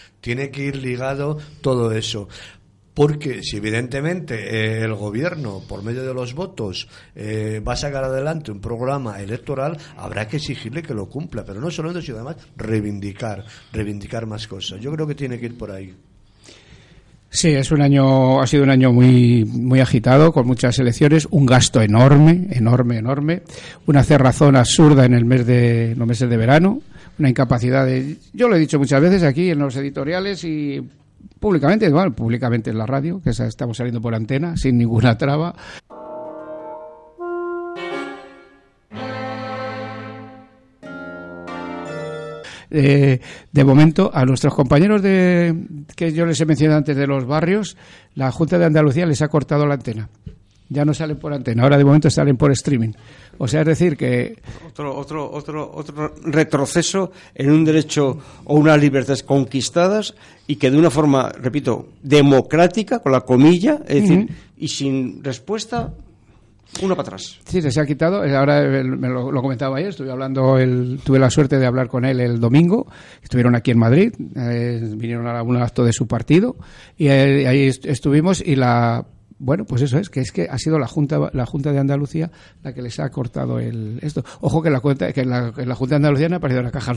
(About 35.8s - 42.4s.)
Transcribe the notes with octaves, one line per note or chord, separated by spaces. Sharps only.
D#3 G3 A3 B3
A#2
A#2 D#3 A#3 F4
A#4 C5 D#5
A4 A#4
F4
F3 G3 F#4
G3 C#4 G4
A2 A3 C4
F2 C4 C#4 D#5 F6
C4 D4 A#4 F5
D#3 A#4 D5 E5 A6